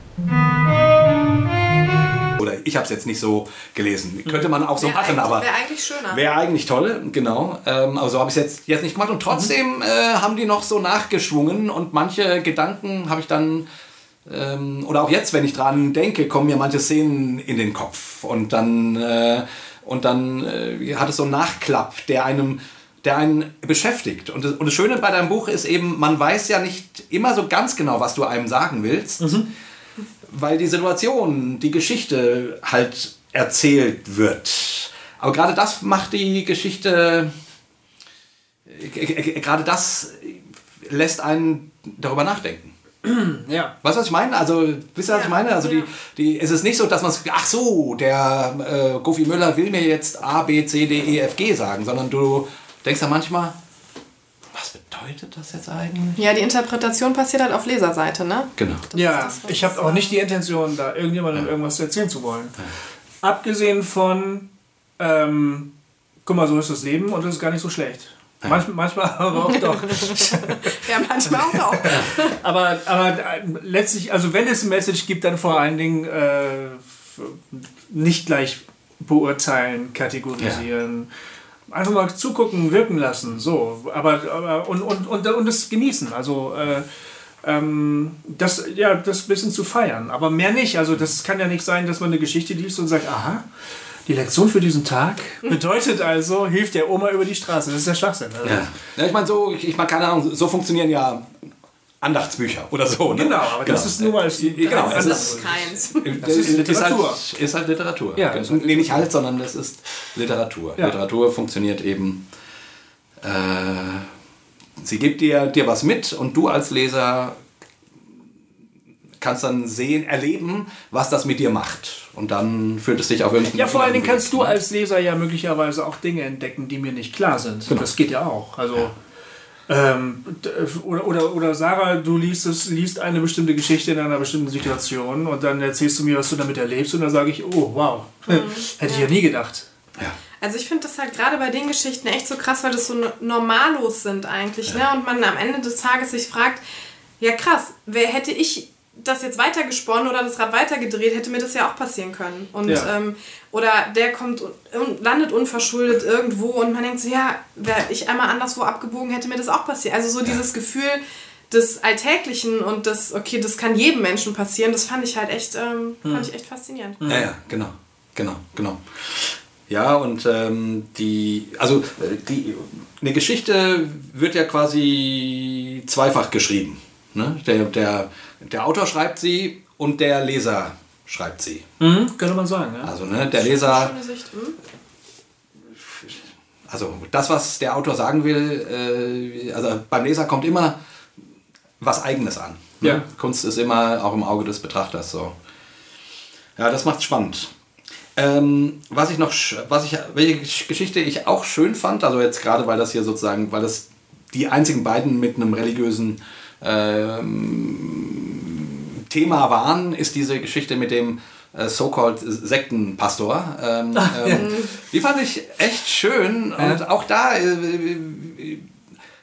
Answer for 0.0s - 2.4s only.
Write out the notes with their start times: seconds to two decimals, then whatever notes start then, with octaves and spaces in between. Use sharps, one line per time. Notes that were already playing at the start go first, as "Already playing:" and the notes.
0.17 F3
0.29 D#3 B3
0.50 D3
0.56 D#3
0.69 A#2 D#4
0.83 B2
1.01 D3
1.09 B2 D4
1.29 G#2
1.49 G#2 F4
1.69 D#3
1.89 D#3 F#4
2.01 D3
2.12 B2
2.23 D3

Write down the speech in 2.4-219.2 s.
Oder ich habe es jetzt nicht so gelesen. Könnte man auch so Wäre machen, aber... Wäre eigentlich schöner. Wäre eigentlich toll, genau. Ähm, aber so habe ich es jetzt, jetzt nicht gemacht. Und trotzdem äh, haben die noch so nachgeschwungen und manche Gedanken habe ich dann, ähm, oder auch jetzt, wenn ich dran denke, kommen mir manche Szenen in den Kopf. Und dann, äh, und dann äh, hat es so einen Nachklapp, der einem der einen beschäftigt. Und das, und das Schöne bei deinem Buch ist eben, man weiß ja nicht immer so ganz genau, was du einem sagen willst, weil die Situation, die Geschichte halt erzählt wird. Aber gerade das macht die Geschichte, äh, äh, gerade das lässt einen darüber nachdenken. Ja. Weißt du, was ich meine? Also, wisst ihr, was ich Ja, meine? Also, ja. die, die, es ist nicht so, dass man ach so, der äh, Gofi Müller will mir jetzt A, B, C, D, E, F, G sagen, sondern du denkst ja manchmal, was bedeutet das jetzt eigentlich? Ja, die Interpretation passiert halt auf Leserseite, ne? Genau. Das Ja, das, ich habe auch nicht die Intention, da irgendjemandem irgendwas erzählen zu wollen. Abgesehen von, ähm, guck mal, so ist das Leben und das ist gar nicht so schlecht. Manch, manchmal aber auch doch. Ja, manchmal auch. auch. aber, aber äh, letztlich, also wenn es ein Message gibt, dann vor allen Dingen äh, nicht gleich beurteilen, kategorisieren. Einfach mal zugucken, wirken lassen, so. Aber, aber und, und, und, und das genießen. Also äh, ähm, das, ja, das ein bisschen zu feiern. Aber mehr nicht. Also das kann ja nicht sein, dass man eine Geschichte liest und sagt, aha, die Lektion für diesen Tag bedeutet also, hilft der Oma über die Straße. Das ist der Schwachsinn. Also, Ja. ja ich meine, so, ich, ich meine, keine Ahnung, so funktionieren ja Andachtsbücher oder so. Ne? Genau, aber das ist nur mal... Genau, es Das ist, ist keins. Das ist Literatur. Ist halt, ist halt Literatur. Ja, ist halt nee, nicht halt, sondern es ist Literatur. Ja. Literatur funktioniert eben äh, sie gibt dir, dir was mit und du als Leser kannst dann sehen, erleben, was das mit dir macht. Und dann fühlt es dich auf irgendeinen Ja, vor allen Dingen kannst du als Leser ja möglicherweise auch Dinge entdecken, die mir nicht klar sind. Das geht ja auch. Also ähm, oder, oder, oder Sarah, du liest es, liest eine bestimmte Geschichte in einer bestimmten Situation und dann erzählst du mir, was du damit erlebst und dann sage ich, oh wow, hätte ich ja nie gedacht. Ja. Also ich finde das halt gerade bei den Geschichten echt so krass, weil das so normallos sind eigentlich, ne? Und man am Ende des Tages sich fragt, ja krass, wer hätte ich das jetzt weitergesponnen oder das Rad weitergedreht, hätte mir das ja auch passieren können. Und Ja. ähm, oder der kommt und landet unverschuldet irgendwo und man denkt so, ja, wäre ich einmal anderswo abgebogen, hätte mir das auch passiert. Also so dieses Gefühl des Alltäglichen und das, okay, das kann jedem Menschen passieren, das fand ich halt echt, ähm, fand ich echt faszinierend. Ja, ja, genau, genau, genau. Ja, und ähm, die, also äh, die, eine Geschichte wird ja quasi zweifach geschrieben. Ne? Der, der, der Autor schreibt sie und der Leser schreibt sie. Mhm, könnte man sagen, ja. Also ne, der Leser, Schöne Sicht. Hm? also das, was der Autor sagen will, äh, also beim Leser kommt immer was Eigenes an. Ne? Ja. Kunst ist immer auch im Auge des Betrachters so. Ja, das macht spannend. Ähm, was ich noch, was ich, welche Gesch- Geschichte ich auch schön fand, also jetzt gerade, weil das hier sozusagen, weil das die einzigen beiden mit einem religiösen ähm, Thema waren, ist diese Geschichte mit dem äh, so-called Sektenpastor. Ähm, ähm, die fand ich echt schön und auch da äh, äh,